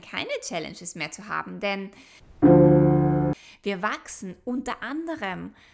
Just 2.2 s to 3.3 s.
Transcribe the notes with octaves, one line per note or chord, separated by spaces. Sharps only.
D2 D3 F3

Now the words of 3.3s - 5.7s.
wir wachsen unter anderem